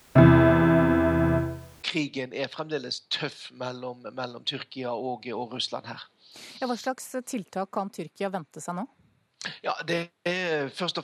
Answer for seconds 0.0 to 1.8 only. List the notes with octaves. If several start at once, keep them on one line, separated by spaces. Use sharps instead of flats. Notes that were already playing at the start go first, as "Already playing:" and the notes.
E2 C3